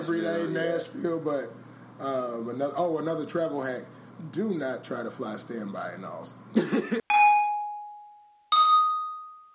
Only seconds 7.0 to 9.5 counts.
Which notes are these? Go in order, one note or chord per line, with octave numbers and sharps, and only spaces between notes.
G#5
D#6